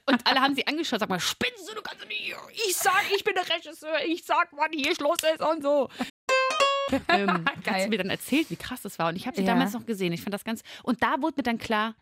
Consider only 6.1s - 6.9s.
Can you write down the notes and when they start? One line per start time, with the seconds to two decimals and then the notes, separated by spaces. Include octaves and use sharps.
6.29 C5
6.50 D#5
6.60 C#5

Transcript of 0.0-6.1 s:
Und alle haben sie angeschaut, sag mal, spinnst du, du kannst nicht, ich sag, ich bin der Regisseur, ich sag, wann hier Schluss ist und so.